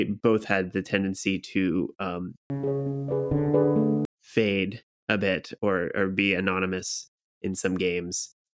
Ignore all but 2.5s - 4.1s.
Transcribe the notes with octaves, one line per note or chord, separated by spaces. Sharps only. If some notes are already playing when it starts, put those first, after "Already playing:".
Already playing: C#3
G#4 C#5
C#4
G#4 B4 D5
D3 C#4
G#4 B4 D5
A3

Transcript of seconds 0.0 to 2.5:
both had the tendency to um,